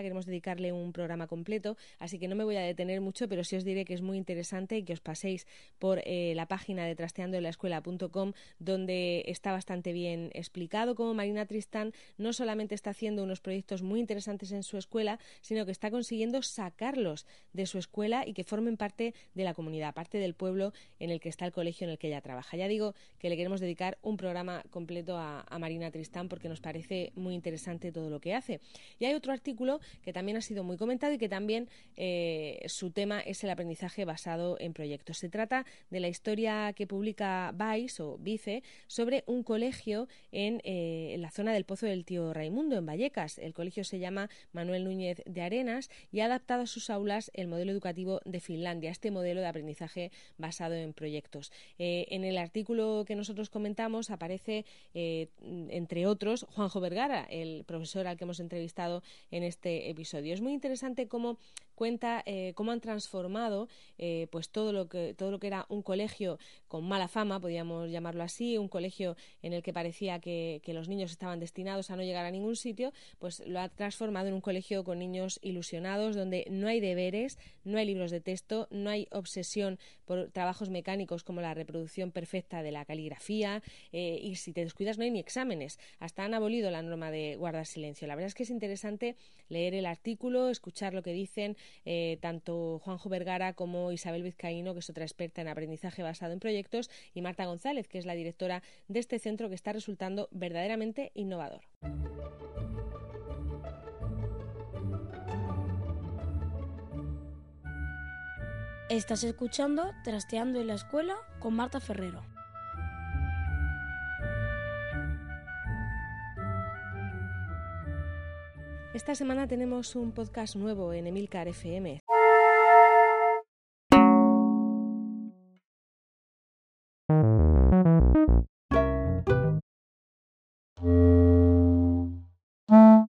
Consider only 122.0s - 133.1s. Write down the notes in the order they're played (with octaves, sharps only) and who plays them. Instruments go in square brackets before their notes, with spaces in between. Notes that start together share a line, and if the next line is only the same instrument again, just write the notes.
[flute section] A4 F5 A#5
[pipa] F#3 [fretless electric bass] A3 C#4
[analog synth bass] D#3
A2
D#2
C2
F#3
E3
B1
D#4
A#1
[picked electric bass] C2 [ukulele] C#4 A#4 E5
[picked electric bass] F1 B1 F2
[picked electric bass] D#1 A1 C3 [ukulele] G4 B4
[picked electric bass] G#1 D#3
[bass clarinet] F2
A3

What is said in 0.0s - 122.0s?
queremos dedicarle un programa completo, así que no me voy a detener mucho, pero sí os diré que es muy interesante y que os paséis por eh, la página de trasteandoenlaescuela.com, donde está bastante bien explicado como Marina Tristán no solamente está haciendo unos proyectos muy interesantes en su escuela, sino que está consiguiendo sacarlos de su escuela y que formen parte de la comunidad, parte del pueblo en el que está el colegio en el que ella trabaja. Ya digo que le queremos dedicar un programa completo a, Marina Tristán porque nos parece muy interesante todo lo que hace. Y hay otro artículo que también ha sido muy comentado y que también eh, su tema es el aprendizaje basado en proyectos. Se trata de la historia que publica Vice o Vice sobre un colegio en eh, en la zona del Pozo del Tío Raimundo, en Vallecas. El colegio se llama Manuel Núñez de Arenas y ha adaptado a sus aulas el modelo educativo de Finlandia, este modelo de aprendizaje basado en proyectos. Eh, en el artículo que nosotros comentamos aparece, eh, entre otros, Juanjo Vergara, el profesor al que hemos entrevistado en este episodio. Es muy interesante cómo cuenta cómo han transformado pues todo lo que todo lo que era un colegio con mala fama, podríamos llamarlo así, un colegio en el que parecía que que, los niños estaban destinados a no llegar a ningún sitio, pues lo ha transformado en un colegio con niños ilusionados, donde no hay deberes, no hay libros de texto, no hay obsesión por trabajos mecánicos como la reproducción perfecta de la caligrafía, eh, y si te descuidas no hay ni exámenes. Hasta han abolido la norma de guardar silencio. La verdad es que es interesante leer el artículo, escuchar lo que dicen eh, tanto Juanjo Vergara como Isabel Vizcaíno, que es otra experta en aprendizaje basado en proyectos, y Marta González, que es la directora de este centro que está resultando verdaderamente innovador. Estás escuchando Trasteando en la Escuela con Marta Ferrero. Esta semana tenemos un podcast nuevo en Emilcar FM.